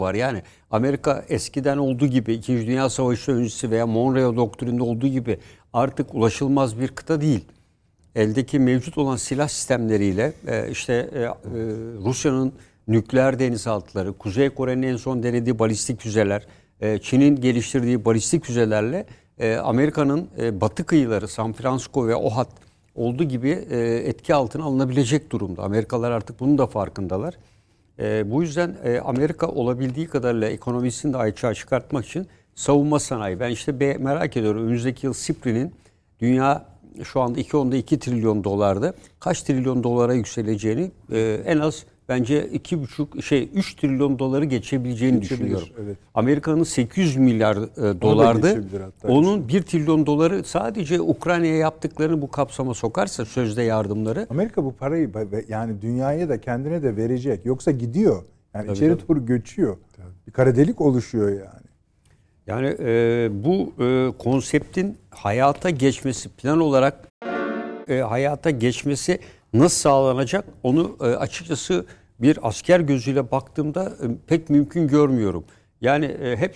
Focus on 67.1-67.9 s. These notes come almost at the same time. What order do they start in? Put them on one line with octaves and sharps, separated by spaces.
A#3 F#3 F4 D4 A3